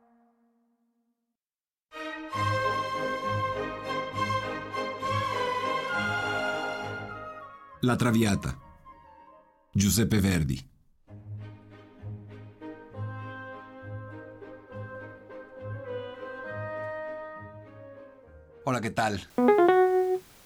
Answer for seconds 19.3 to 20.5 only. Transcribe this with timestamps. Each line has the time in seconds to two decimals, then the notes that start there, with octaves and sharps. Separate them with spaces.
19.38 B3
19.48 G#4
19.58 F4
19.68 F#4